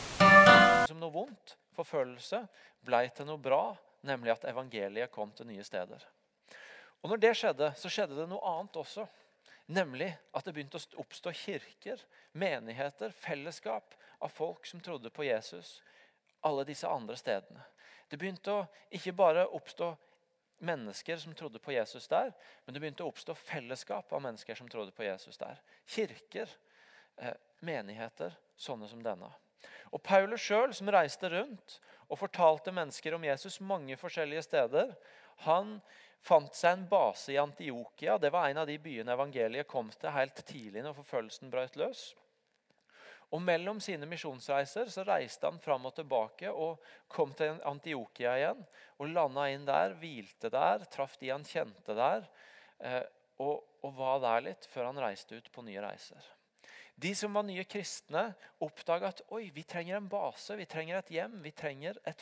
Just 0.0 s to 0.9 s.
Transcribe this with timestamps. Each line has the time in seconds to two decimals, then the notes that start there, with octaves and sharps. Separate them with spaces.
0.20 G3 D5
0.46 B3 F4